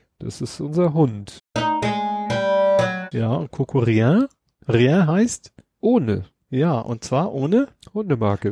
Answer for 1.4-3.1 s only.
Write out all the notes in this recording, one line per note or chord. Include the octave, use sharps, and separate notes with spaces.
D#4
G#3
G3
F#3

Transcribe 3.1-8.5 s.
Ja, Cocorien. Rien heißt? Ohne Ja, und zwar ohne? Hundemarke.